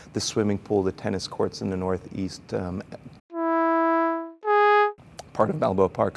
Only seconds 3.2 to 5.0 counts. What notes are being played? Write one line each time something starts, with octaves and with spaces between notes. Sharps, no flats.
E4
G#4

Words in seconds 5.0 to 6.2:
part of Balboa Park.